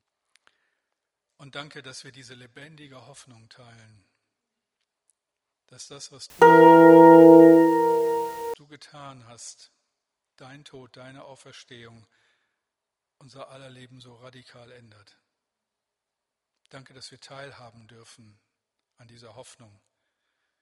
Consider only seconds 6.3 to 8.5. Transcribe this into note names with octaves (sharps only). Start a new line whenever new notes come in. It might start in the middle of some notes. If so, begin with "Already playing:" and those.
E3 A#4